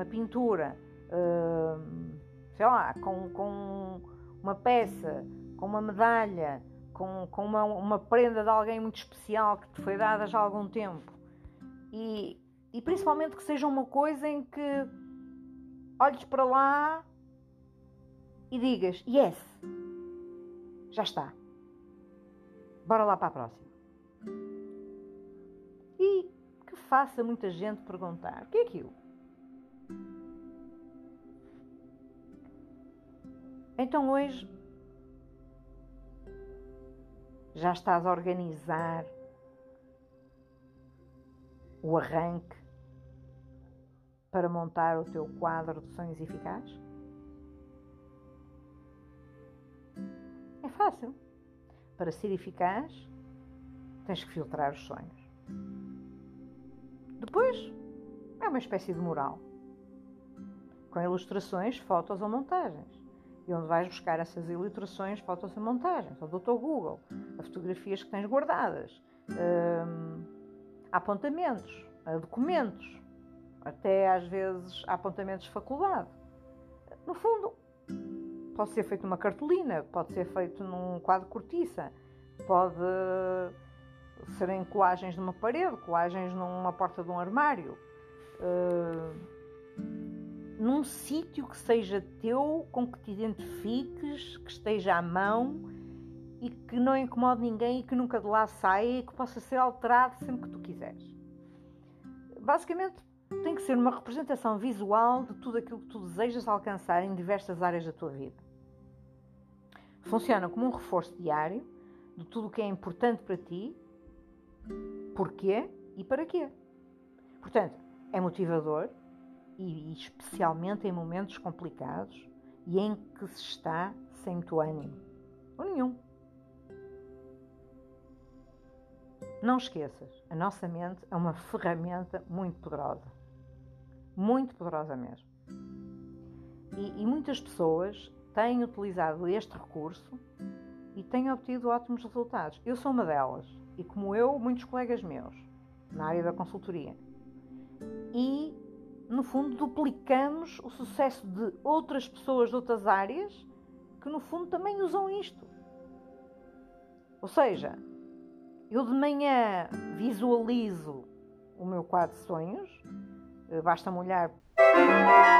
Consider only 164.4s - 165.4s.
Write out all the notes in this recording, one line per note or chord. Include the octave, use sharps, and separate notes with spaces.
G4 C5 C#5 E5
F3 C#4 D4 F4
D#2 G3 E5 G#5
G4 F5 B5
F4 G#5 A#5 B5